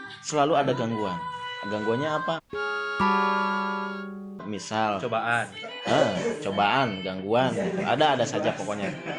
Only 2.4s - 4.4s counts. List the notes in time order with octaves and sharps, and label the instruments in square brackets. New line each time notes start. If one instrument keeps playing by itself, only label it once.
[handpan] G#4 [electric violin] C#5 F6
[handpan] G3 F#4 [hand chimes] A5 B5 D6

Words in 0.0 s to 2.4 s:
selalu ada gangguan. Gangguannya apa?